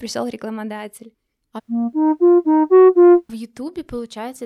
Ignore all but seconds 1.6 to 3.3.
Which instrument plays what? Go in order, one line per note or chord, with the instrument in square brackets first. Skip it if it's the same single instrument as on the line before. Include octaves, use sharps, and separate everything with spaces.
[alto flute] A#3
D#4
F4
D#4
F#4
F4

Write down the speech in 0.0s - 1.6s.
пришел рекламодатель. А